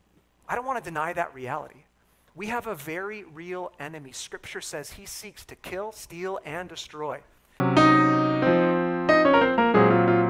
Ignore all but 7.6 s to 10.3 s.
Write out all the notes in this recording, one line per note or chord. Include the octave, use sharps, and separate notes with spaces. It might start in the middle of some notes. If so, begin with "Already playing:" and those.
Already playing: C3 F#3 C#4
D#4 D#5
F3 C4
D#4 D#5
C#4 C#5
A#4
C4 C5
A#3 A#4
A#2 F#3 G#3 C4 G#4
F4
F4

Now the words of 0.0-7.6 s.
I don't want to deny that reality. We have a very real enemy. Scripture says he seeks to kill, steal, and destroy.